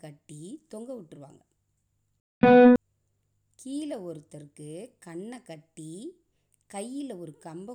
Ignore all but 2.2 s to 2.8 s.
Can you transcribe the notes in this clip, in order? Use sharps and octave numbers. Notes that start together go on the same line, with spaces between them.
B3